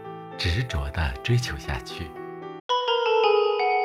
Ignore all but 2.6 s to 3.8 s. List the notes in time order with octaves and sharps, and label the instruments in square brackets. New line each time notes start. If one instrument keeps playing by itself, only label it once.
[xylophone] B4 B5
A#4 A#5
A4 A5
G#4 G#5
F#5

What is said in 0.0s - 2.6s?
执着的追求下去，